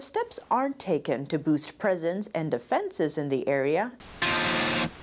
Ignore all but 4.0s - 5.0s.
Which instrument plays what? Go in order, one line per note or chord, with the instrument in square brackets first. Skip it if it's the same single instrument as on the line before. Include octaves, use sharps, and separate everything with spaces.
[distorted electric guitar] D#2 F3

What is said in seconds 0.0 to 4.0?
if steps aren't taken to boost presence and defenses in the area,